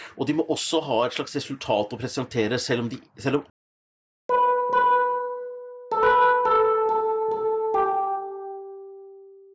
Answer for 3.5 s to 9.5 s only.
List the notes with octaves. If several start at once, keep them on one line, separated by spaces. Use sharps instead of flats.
B4
B4
A4
B4
A4
A4
A4
G4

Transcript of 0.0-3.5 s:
Og de må også ha et slags resultat å presentere, selv om, de, selv om